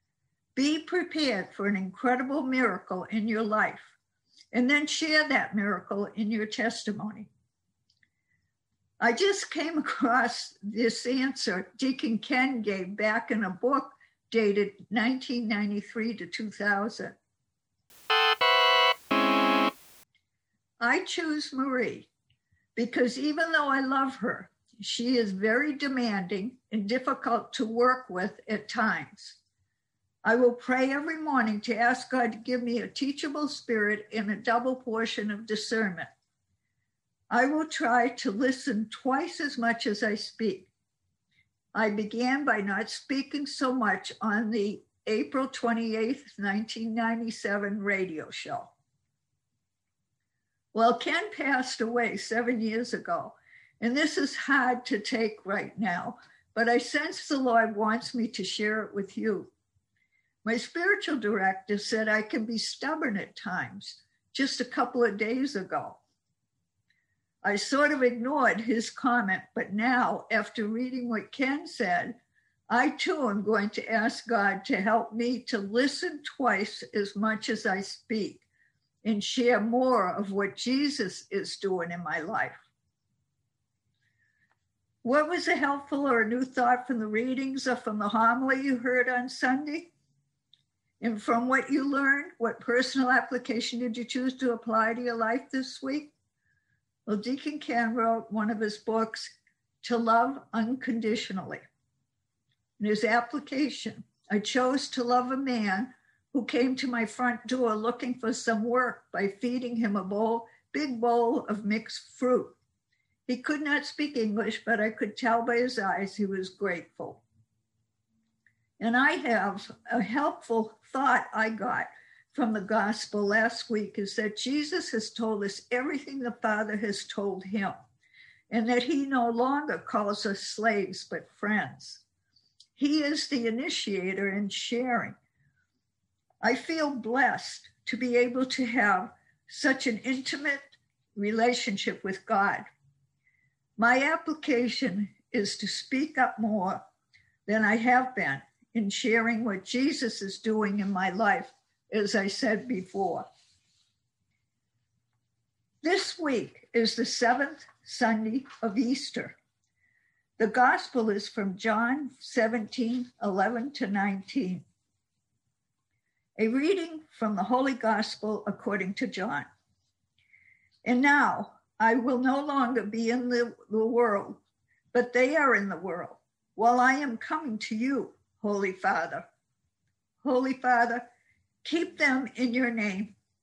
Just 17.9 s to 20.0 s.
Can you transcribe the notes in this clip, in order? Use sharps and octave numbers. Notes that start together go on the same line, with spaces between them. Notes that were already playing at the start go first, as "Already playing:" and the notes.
A4 F#5 G5 C6 D#6 E6
B4 C5 E5 F#5 B5 C#6
G#3 C4 C#4 E4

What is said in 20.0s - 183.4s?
I choose Marie because even though I love her, she is very demanding and difficult to work with at times. I will pray every morning to ask God to give me a teachable spirit and a double portion of discernment. I will try to listen twice as much as I speak. I began by not speaking so much on the April 28th, 1997 radio show. Well, Ken passed away seven years ago, and this is hard to take right now, but I sense the Lord wants me to share it with you. My spiritual director said I can be stubborn at times just a couple of days ago. I sort of ignored his comment, but now, after reading what Ken said, I too am going to ask God to help me to listen twice as much as I speak and share more of what Jesus is doing in my life. What was a helpful or a new thought from the readings or from the homily you heard on Sunday? And from what you learned, what personal application did you choose to apply to your life this week? Well, Deacon Ken wrote one of his books, To Love Unconditionally. In his application, I chose to love a man who came to my front door looking for some work by feeding him a bowl, big bowl of mixed fruit. He could not speak English, but I could tell by his eyes he was grateful. And I have a helpful thought I got from the gospel last week is that Jesus has told us everything the Father has told him, and that he no longer calls us slaves but friends. He is the initiator in sharing. I feel blessed to be able to have such an intimate relationship with God. My application is to speak up more than I have been in sharing what Jesus is doing in my life as I said before. This week is the seventh Sunday of Easter. The gospel is from John 17 11 to 19. A reading from the Holy Gospel according to John. And now I will no longer be in the, the world, but they are in the world, while I am coming to you, Holy Father. Holy Father, Keep them in your name